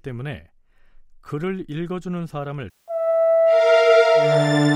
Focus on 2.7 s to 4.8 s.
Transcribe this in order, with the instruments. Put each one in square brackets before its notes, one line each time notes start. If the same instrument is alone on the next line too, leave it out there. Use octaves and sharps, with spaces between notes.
[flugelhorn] E5
[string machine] A#4 F5
D3 A6